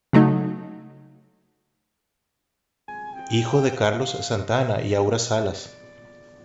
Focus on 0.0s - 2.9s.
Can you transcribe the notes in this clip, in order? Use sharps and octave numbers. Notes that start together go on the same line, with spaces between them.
C#3 F#3 A3 D#4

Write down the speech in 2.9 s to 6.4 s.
Hijo de Carlos Santana y Aura Salas.